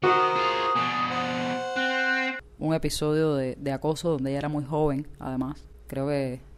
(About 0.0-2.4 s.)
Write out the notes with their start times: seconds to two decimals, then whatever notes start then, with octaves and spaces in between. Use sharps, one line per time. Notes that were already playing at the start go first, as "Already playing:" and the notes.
0.03 D#3 F#4 A#4 C5 D#6
0.36 F4 G#4
0.75 B2 D4 G#5
1.10 C5 F#5
1.77 C4 F#6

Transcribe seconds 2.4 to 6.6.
un episodio de, acoso donde ella era muy joven, además. Creo que,